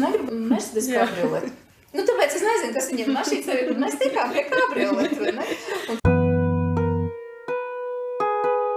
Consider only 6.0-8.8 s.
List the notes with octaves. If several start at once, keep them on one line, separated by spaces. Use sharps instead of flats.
F#2 E3 B3 B4
A#4
B4
G#4
B4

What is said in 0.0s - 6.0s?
negribat Mercedes kabrioleti? Nu, tāpēc es nezinu, kas viņam mašīnas ir, bet mēs tikām pie ne? Un